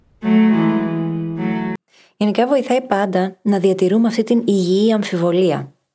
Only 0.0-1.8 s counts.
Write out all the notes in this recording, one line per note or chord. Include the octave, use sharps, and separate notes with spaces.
F#3 A3
E3 G#3
F#3 A3